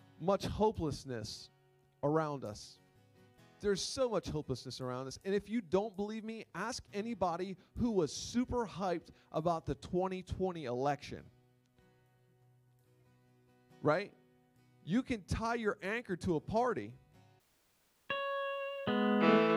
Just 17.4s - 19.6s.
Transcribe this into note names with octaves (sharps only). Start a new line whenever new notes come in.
C#5
G#3 B3
E3 A3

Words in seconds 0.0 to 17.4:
much hopelessness around us. There's so much hopelessness around us. And if you don't believe me, ask anybody who was super hyped about the 2020 election right? You can tie your anchor to a party,